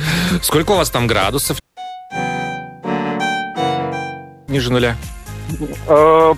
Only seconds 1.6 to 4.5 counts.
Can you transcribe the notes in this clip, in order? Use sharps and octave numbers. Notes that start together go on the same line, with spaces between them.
F#5
E2 C#3 F#3 B3 G5
D2 D3 F#3 A#3
G5
F#2 C#3 E3 A#3 F#5
G5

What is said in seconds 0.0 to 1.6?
Сколько у вас там градусов